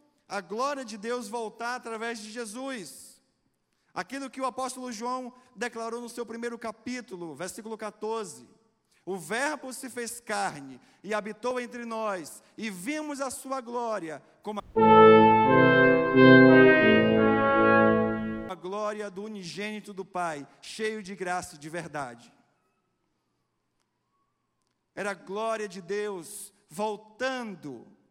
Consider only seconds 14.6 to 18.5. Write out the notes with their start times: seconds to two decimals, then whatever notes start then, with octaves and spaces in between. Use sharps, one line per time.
14.77 A2 E3 A4
15.45 C3 E3 C5
16.13 C3 E3 C5
16.48 D#4
16.81 A2 E3
17.16 C#4
17.50 A2 E3